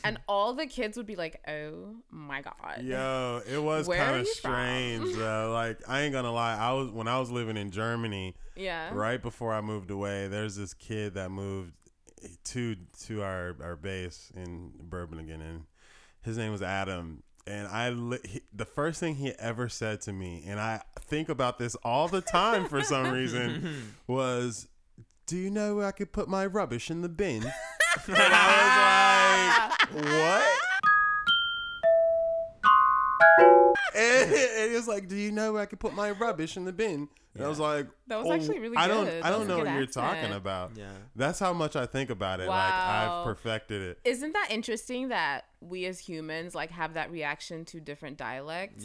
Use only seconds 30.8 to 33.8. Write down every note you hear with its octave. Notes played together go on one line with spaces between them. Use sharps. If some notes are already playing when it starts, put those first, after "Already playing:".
D#6 G#6
F6 G7
E5
C6 C#6 D#6 F#6
E5 G#5 F6 F#6 G#6
F4 F#4 B4 C#5 G#5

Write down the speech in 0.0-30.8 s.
and all the kids would be like, oh my god. Yo, it was kind of strange though. Like I ain't gonna lie, I was when I was living in Germany, Yeah. right before I moved away. There's this kid that moved to to our our base in Bourbon again. and his name was Adam. And I, li- he, the first thing he ever said to me, and I think about this all the time for some reason, was, "Do you know where I could put my rubbish in the bin?" and I was like, "What?"